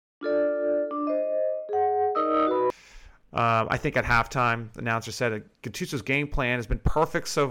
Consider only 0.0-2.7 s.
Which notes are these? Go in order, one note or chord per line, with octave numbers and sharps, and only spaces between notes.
D4 F4 A4 D5
D4
C5 D#5
G#4 F#5
D#4 A#4 D5 D#5 D#6 E6
F#4 B4 B5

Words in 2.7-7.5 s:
Um, I think at halftime, the announcer said Gattuso's game plan has been perfect so